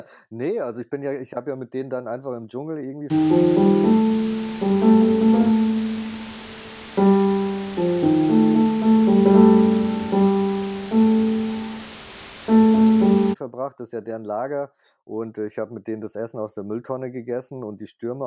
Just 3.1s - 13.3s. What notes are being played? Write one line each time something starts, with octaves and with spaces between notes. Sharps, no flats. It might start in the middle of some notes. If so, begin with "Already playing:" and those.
Already playing: D#3
F3
G3
A3
G3
A3
A3
A3
A#3
A3
G3
F3
D#3
A3
A3
A3
G3
G3
A3
G3
A3
A3
A3
G3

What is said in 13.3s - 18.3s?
verbracht, das ist ja deren Lager und äh, ich habe mit denen das Essen aus der Mülltonne gegessen und die Stürme